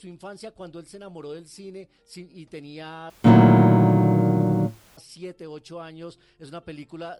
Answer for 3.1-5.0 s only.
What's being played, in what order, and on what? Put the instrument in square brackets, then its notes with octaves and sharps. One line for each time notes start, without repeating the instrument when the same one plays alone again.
[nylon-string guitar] A#2 D3 D#3 F#3 A3 E4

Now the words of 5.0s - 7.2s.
7, 8 años. Es una película